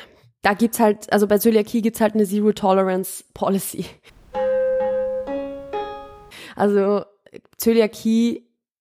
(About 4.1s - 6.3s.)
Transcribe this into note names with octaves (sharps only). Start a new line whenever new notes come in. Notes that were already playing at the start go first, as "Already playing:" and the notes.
G#3 C5
G#3
C#4
G#4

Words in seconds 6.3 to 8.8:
Also Zöliakie,